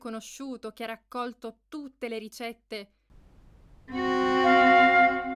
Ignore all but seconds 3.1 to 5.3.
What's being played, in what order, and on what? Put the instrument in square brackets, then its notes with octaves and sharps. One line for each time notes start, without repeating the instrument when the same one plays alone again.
[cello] C4 F#4
[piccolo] F5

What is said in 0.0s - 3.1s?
conosciuto, che ha raccolto tutte le ricette